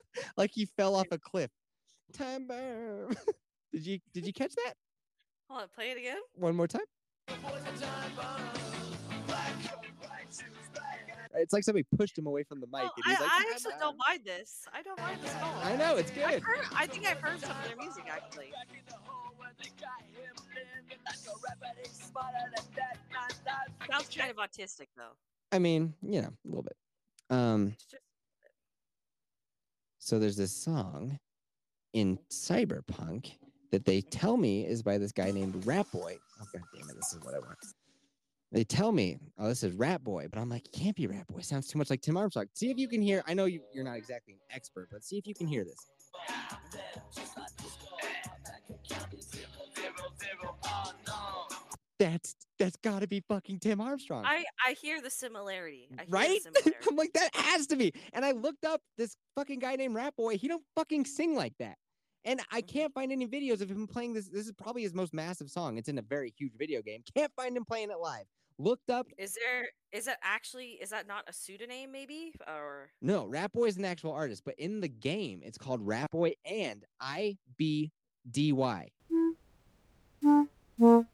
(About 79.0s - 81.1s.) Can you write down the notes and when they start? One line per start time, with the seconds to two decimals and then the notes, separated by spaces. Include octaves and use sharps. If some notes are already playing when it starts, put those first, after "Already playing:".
79.11 E4
80.23 D4
80.79 A#3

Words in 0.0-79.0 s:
like he fell off a cliff. Time bomb. did you did you catch that? Hold on, play it again. One more time. It's like somebody pushed him away from the mic, Oh, I, like, I actually bomb." don't mind this. I don't mind this at all. I know it's good. heard, I think I've heard some of their music actually. Sounds kind of autistic though. I mean, you know, a little bit. Um, so there's this song in Cyberpunk that they tell me is by this guy named Rat Boy. Oh god damn it, this is what I want. They tell me, oh, this is Rat Boy, but I'm like, it can't be Rat Boy. Sounds too much like Tim Armstrong. See if you can hear. I know you, you're not exactly an expert, but see if you can hear this. That's that's got to be fucking Tim Armstrong. I I hear the similarity. I hear right? The similarity. I'm like, that has to be. And I looked up this fucking guy named Rat Boy. He don't fucking sing like that. And I Mhm. can't find any videos of him playing this. This is probably his most massive song. It's in a very huge video game. Can't find him playing it live. Looked up. Is there is that actually is that not a pseudonym maybe or No, Rat Boy is an actual artist, but in the game, it's called Rat Boy and IBDY.